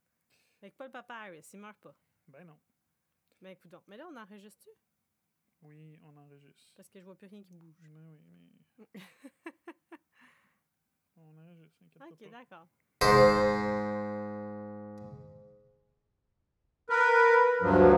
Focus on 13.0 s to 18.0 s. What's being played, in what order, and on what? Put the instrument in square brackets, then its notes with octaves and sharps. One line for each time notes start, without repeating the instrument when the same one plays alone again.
[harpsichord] G#2 C5
[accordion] A#4 B4
D2 G2 F3 F#3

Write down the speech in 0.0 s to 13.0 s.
Que pas le papa Harris, il meurt pas. Ben non. Mais écoute donc. Mais là, on enregistre-tu? Oui, on enregistre. Parce que je vois plus rien qui bouge. Ben oui, mais. on enregistre, inquiète Ok, d'accord.